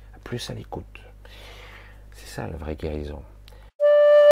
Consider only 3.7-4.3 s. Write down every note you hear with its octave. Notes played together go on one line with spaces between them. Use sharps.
D5